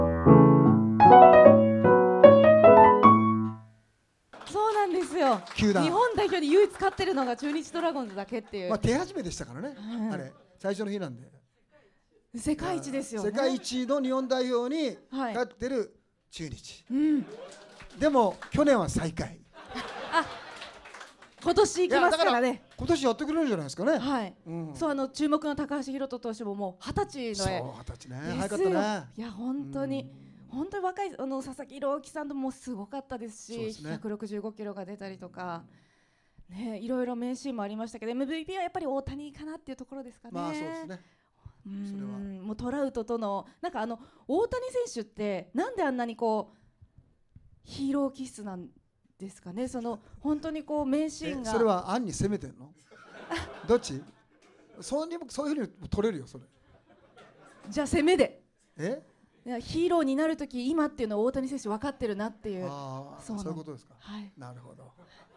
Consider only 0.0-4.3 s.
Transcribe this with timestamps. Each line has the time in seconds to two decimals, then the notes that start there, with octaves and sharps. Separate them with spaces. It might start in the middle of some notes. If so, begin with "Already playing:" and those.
Already playing: E2
0.26 C#3 E3 A3
0.66 A2
1.00 G#5
1.05 F#3
1.10 B3 F#5
1.22 E5
1.33 D#5
1.45 A2 C#5
1.84 F#3 B3 B4
2.24 A2 C#5
2.44 D#5
2.63 G#3 B3 E5
2.77 A5
2.84 B5
3.03 A2 C#6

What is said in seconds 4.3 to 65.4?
そうなんですよ。日本代表で唯一勝ってるのが中日ドラゴンズだけっていう、まあ、手始めでしたからね、あれ。最初の日なんで。世界一ですよ、ね、世界一の日本代表に勝ってる中日、はい、うん、でも去年は最下位。あ今年行きますからね。今年やってくれるんじゃないですかね。はい、うん、そうあの注目の高橋宏斗投手ももう二十歳のそう二十歳ね。早かったね。いや本当に、本当に若いあの佐々木朗希さんともすごかったですしす、ね、165キロが出たりとか、ね、いろいろ名シーンもありましたけど MVP はやっぱり大谷かなっていうところですかね。まあそうですね。うん。もうトラウトとのなんかあの大谷選手ってなんであんなにこうヒーロー気質なんですかね？その本当にこう名シーンがそれは案に攻めてんの？どっち？そうにそういうふうに取れるよそれ。じゃあ攻めで。え？ヒーローになる時今っていうのは大谷選手分かってるなっていう。あそういうことですか、はい、なるほど。